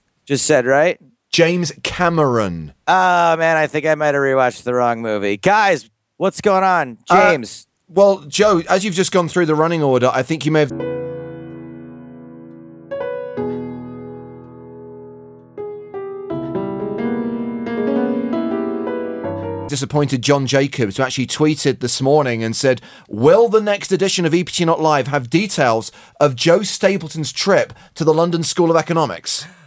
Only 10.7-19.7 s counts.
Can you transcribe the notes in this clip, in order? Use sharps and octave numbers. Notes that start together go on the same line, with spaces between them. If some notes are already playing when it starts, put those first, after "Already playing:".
Already playing: E2 C#3 E3 C#5
B4
C#5
B4
E2 B2 G#4
G#4
G4
C#2 B2 E4
G3
G#3
A#3
B3
A#3
G#3
C#4
B3
E4
G4
B4
G2 E3 C#5
A#4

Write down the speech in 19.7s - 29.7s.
disappointed John Jacobs, who actually tweeted this morning and said, Will the next edition of EPT Not Live have details of Joe Stapleton's trip to the London School of Economics?